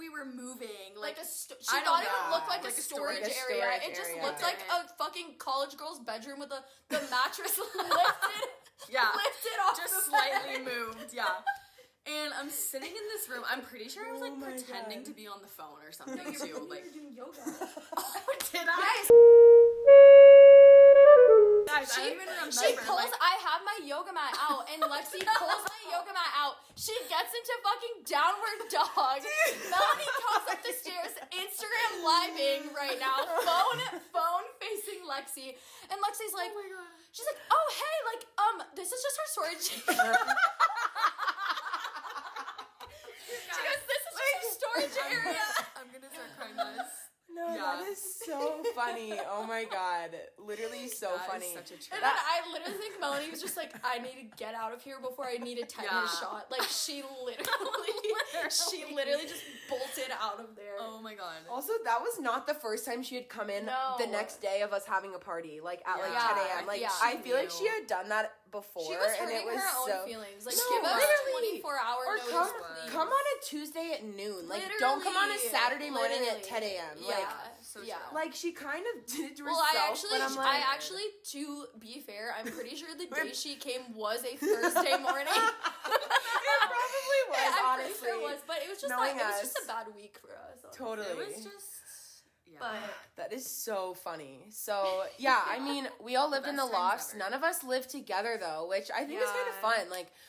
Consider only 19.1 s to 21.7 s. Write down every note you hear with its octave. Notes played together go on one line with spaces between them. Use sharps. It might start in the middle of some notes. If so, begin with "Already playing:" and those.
Already playing: A#4
C#5
C#5
D5
B4
A4
G#4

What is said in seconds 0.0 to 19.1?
we were moving, like like, a sto- she I thought it would look like, Like a a storage, storage- area. storage it just area. looked like a fucking college girl's bedroom with the the mattress lifted yeah, lifted off just slightly moved, yeah. And I'm sitting in this room. I'm pretty sure I was like Oh pretending God. to be on the phone or something too. Like, doing yoga. oh, did I? Yes,